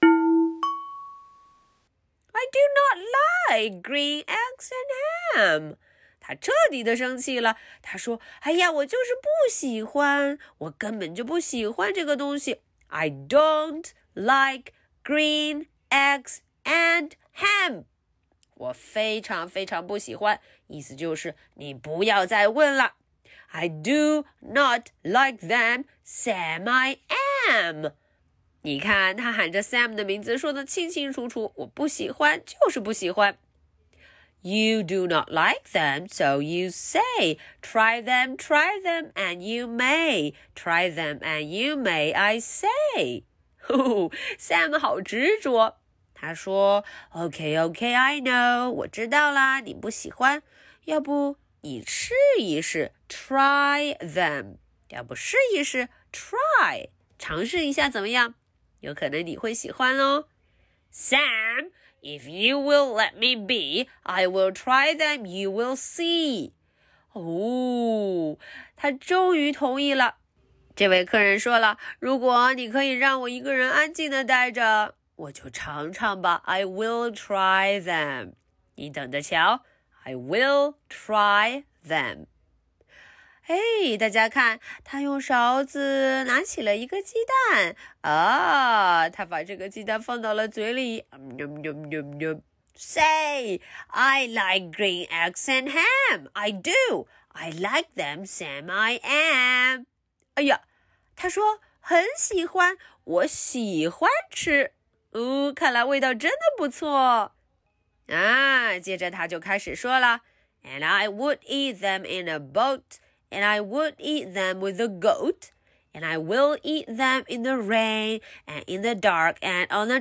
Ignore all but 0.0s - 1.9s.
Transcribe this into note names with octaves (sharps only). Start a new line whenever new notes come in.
E4
C#6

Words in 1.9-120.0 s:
I do not like green eggs and ham. 他彻底的生气了。他说：“哎呀，我就是不喜欢，我根本就不喜欢这个东西。I don't like green eggs and ham。我非常非常不喜欢，意思就是你不要再问了。I do not like them, Sam. I am。你看，他喊着 Sam 的名字，说的清清楚楚。我不喜欢，就是不喜欢。You do not like them, so you say. Try them, try them, and you may. Try them, and you may, I say. Sam 好执着。他说：“OK OK，I know，我知道啦。你不喜欢，要不你试一试，try them。要不试一试，try，尝试一下怎么样？有可能你会喜欢哦。Sam, if you will let me be, I will try them. You will see。哦，他终于同意了。这位客人说了：“如果你可以让我一个人安静的待着，我就尝尝吧。I will try them。你等着瞧，I will try them。哎，大家看，他用勺子拿起了一个鸡蛋啊，他把这个鸡蛋放到了嘴里。Say, I like green eggs and ham. I do. I like them, Sam. I am. 哎呀，他说很喜欢，我喜欢吃。哦，看来味道真的不错啊。接着他就开始说了，And I would eat them in a boat and I would eat them with a goat, and I will eat them in the rain, and in the dark, and on a